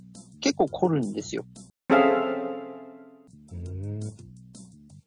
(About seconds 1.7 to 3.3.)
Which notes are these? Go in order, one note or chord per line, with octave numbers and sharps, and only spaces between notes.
C4 C#4 G#4 A4 E5 F5